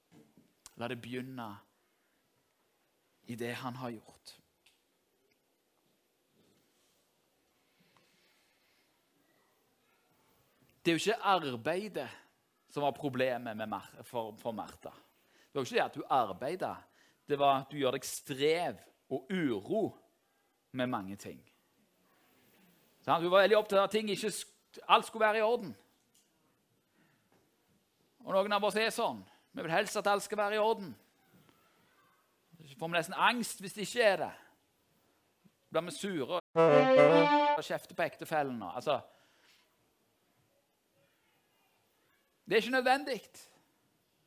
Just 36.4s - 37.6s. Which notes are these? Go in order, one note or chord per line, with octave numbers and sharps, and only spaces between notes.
E3
D3 C4
D3
E3 D4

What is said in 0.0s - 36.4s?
La det begynne i det han har gjort. Det er jo ikke arbeidet som var problemet for, for Martha. Det var jo ikke det at hun arbeida det var at du gjør deg strev og uro med mange ting. Så du var veldig opptatt av at ting ikke, alt skulle være i orden. Og noen av oss er sånn. Vi vil helst at alt skal være i orden. Så får vi nesten angst hvis det ikke er det. Blir vi sure